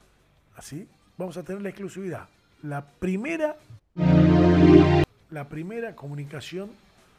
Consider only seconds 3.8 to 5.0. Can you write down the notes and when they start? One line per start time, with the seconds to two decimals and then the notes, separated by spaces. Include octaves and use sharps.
3.95 F2 D3 F3 D#4
4.24 F4
4.53 G4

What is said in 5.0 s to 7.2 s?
la primera comunicación